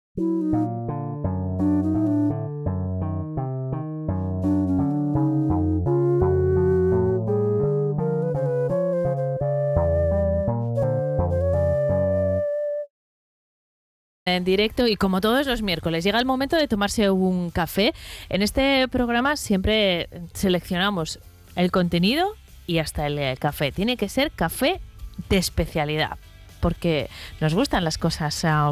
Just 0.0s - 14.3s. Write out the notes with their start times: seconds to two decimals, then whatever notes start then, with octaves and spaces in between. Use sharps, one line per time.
0.17 F#3 E4
0.41 D#4
0.53 A#2
0.88 D3
1.24 F#2
1.59 F#3 D4
1.83 D#4
1.95 A2
2.07 D4
2.30 D3
2.66 F#2
3.01 D#3
3.37 C3
3.72 D#3
4.08 F#2
4.43 F#3 D4
4.67 C#4
4.79 D3
4.91 D4
5.14 C#3 D#4
5.49 F2
5.85 C#3 F4
6.20 F2 F#4
6.56 F3
6.92 A2
7.27 G3 G#4
7.63 D3
7.98 F3 A#4
8.23 B4
8.34 C#3 C5
8.46 B4
8.69 F3 C#5
8.93 C5
9.05 C#3
9.17 C5
9.40 C#3 D5
9.76 E2
10.11 G3
10.47 A#2
10.76 C#5
10.82 D3 C5
11.18 F2
11.30 C5
11.41 C#5
11.53 C#3 D5
11.89 F#2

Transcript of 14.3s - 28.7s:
eh, directo y como todos los miércoles llega el momento de tomarse un café. En este programa siempre seleccionamos el contenido y hasta el eh, café. Tiene que ser café de especialidad porque nos gustan las cosas ah,